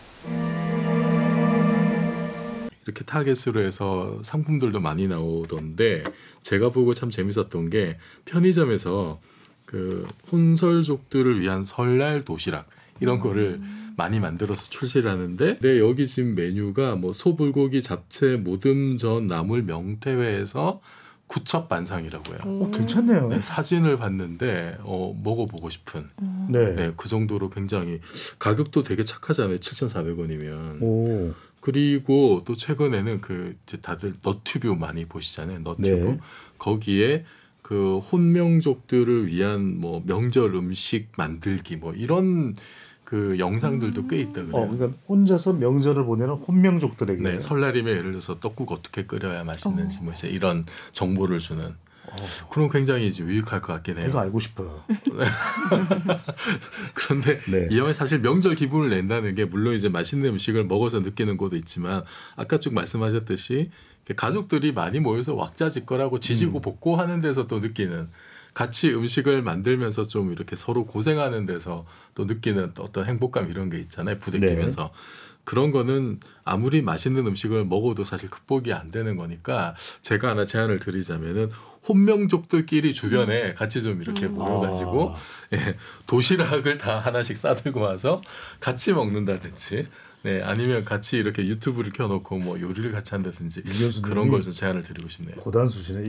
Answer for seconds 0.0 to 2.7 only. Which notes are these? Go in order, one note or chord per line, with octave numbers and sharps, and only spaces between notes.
E3 G#3 A#3 D5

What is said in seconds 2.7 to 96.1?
이렇게 타겟으로 해서 상품들도 많이 나오던데 제가 보고 참 재밌었던 게 편의점에서 그 혼설족들을 위한 설날 도시락 이런 거를 많이 만들어서 출시를 하는데 네, 여기 지금 메뉴가 뭐 소불고기 잡채 모듬전 나물 명태회에서 구첩 반상이라고요. 어, 괜찮네요. 네, 사진을 봤는데 어, 먹어보고 싶은 네. 네, 그 정도로 굉장히 가격도 되게 착하잖아요. 7,400원이면. 오. 그리고 또 최근에는 그 이제 다들 너튜브 많이 보시잖아요. 너튜브 네. 거기에 그 혼명족들을 위한 뭐 명절 음식 만들기 뭐 이런 그 영상들도 꽤 있다 그래요. 어, 그러니까 혼자서 명절을 보내는 혼명족들에게. 네, 설날이면 예를 들어서 떡국 어떻게 끓여야 맛있는지 뭐 이제 이런 정보를 주는 어, 그럼 굉장히 이제 유익할 것 같긴 해요. 이거 알고 싶어요. 그런데 네. 이 영화에 사실 명절 기분을 낸다는 게 물론 이제 맛있는 음식을 먹어서 느끼는 것도 있지만 아까 쭉 말씀하셨듯이 가족들이 많이 모여서 왁자지껄하고 지지고 음. 볶고 하는 데서 또 느끼는 같이 음식을 만들면서 좀 이렇게 서로 고생하는 데서 또 느끼는 또 어떤 행복감 이런 게 있잖아요. 부대끼면서. 그런 거는 아무리 맛있는 음식을 먹어도 사실 극복이 안 되는 거니까 제가 하나 제안을 드리자면은 혼명족들끼리 주변에 같이 좀 이렇게 모여가지고 아. 예, 도시락을 다 하나씩 싸들고 와서 같이 먹는다든지 네 아니면 같이 이렇게 유튜브를 켜놓고 뭐 요리를 같이 한다든지 그런 걸 좀 제안을 드리고 싶네요. 고단수시네.